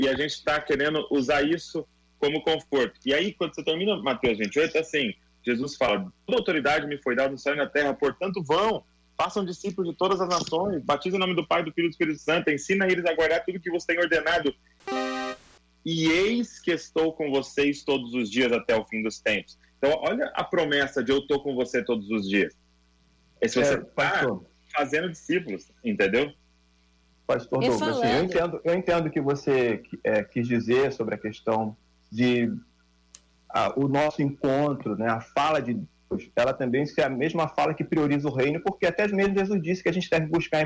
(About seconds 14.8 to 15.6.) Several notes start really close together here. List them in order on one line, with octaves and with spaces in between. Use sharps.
G4 C4 D#5